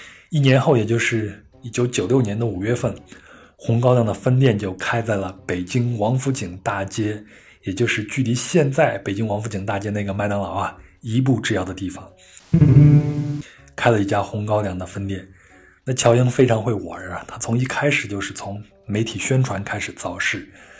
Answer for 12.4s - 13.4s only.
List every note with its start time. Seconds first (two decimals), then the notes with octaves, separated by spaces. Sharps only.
12.54 E3
12.61 D3
12.68 C3
12.76 D3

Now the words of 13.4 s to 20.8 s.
开了一家红高粱的分店。那乔英非常会玩啊，他从一开始就是从媒体宣传开始造势，